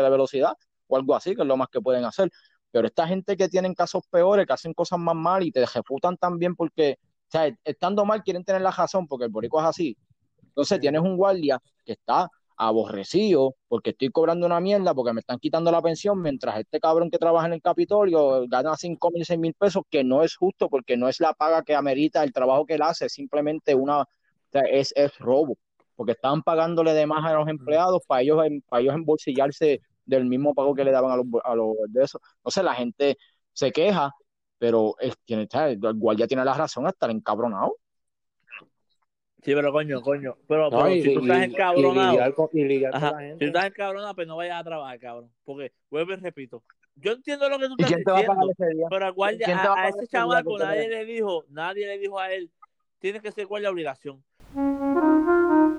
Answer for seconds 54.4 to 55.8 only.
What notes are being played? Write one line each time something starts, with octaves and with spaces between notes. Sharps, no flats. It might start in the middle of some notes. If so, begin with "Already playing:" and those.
C#4
C#4
F4
D#4
F4
D#4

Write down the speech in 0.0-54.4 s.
de velocidad o algo así, que es lo más que pueden hacer. Pero esta gente que tienen casos peores, que hacen cosas más mal y te ejecutan también porque, o sea, estando mal quieren tener la razón porque el borico es así. Entonces tienes un guardia que está aborrecido porque estoy cobrando una mierda porque me están quitando la pensión mientras este cabrón que trabaja en el Capitolio gana 5 mil, 6 mil pesos, que no es justo porque no es la paga que amerita el trabajo que él hace, simplemente una, o sea, es, es robo, porque estaban pagándole de más a los empleados para ellos, para ellos embolsillarse del mismo pago que le daban a los, a los de eso. Entonces la gente se queja, pero es, tiene, el guardia tiene la razón a estar encabronado. Sí, pero coño, coño. Pero, No, pero y- si tú y- estás y encabronado, con- y con ajá, la si gente. tú estás encabronado, pues no vayas a trabajar, cabrón. Porque, vuelvo y repito, yo entiendo lo que tú ¿Y estás diciendo, pero al guardia, ¿Quién te va a a, a pagar ese chamaco nadie le dijo, nadie le dijo a él, tienes que ser guardia de obligación.